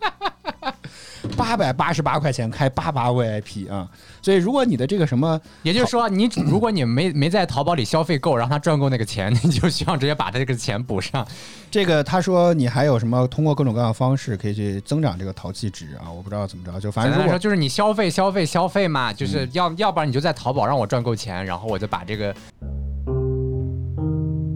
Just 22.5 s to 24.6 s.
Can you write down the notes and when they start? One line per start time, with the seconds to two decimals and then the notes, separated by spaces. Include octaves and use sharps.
22.62 C#2
23.07 C3
23.52 F2
23.98 D#3